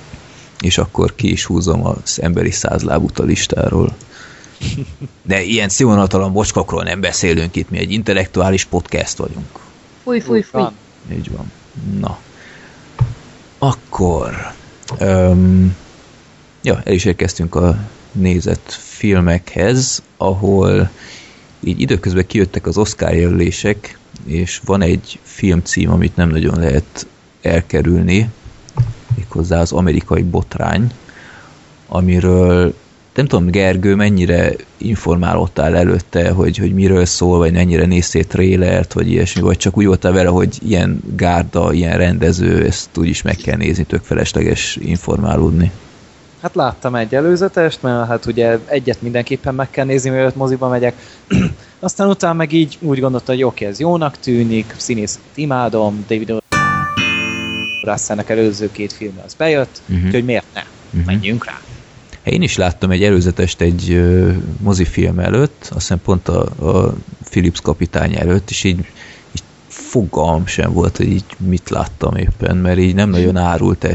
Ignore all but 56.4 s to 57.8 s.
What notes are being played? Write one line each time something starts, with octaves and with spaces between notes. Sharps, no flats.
F#1 D#2 D5
F2 A2 D#7 E7 F#7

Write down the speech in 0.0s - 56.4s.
És akkor ki is húzom az emberi százlábút a listáról. De ilyen színvonaltalan bocskakról nem beszélünk itt, mi egy intellektuális podcast vagyunk. Fúj, fúj, fúj. Így van. Na. Akkor... Um, ja, el is érkeztünk a nézett filmekhez, ahol így időközben kijöttek az Oscar jelölések, és van egy filmcím, amit nem nagyon lehet elkerülni, méghozzá az amerikai botrány, amiről nem tudom, Gergő, mennyire informálódtál előtte, hogy, hogy miről szól, vagy mennyire néztél trélert, vagy ilyesmi, vagy csak úgy voltál vele, hogy ilyen gárda, ilyen rendező, ezt úgyis meg kell nézni, tök felesleges informálódni. Hát láttam egy előzetest, mert hát ugye egyet mindenképpen meg kell nézni, mielőtt moziba megyek. Aztán utána meg így úgy gondolta, hogy oké, ez jónak tűnik, színész imádom, David O.